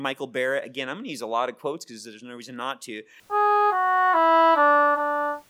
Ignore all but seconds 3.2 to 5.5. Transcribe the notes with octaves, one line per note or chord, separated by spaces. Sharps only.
G#4
F#4
E4
D4
D4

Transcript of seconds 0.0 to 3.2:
Michael Barrett. Again, I'm going to use a lot of quotes because there's no reason not to.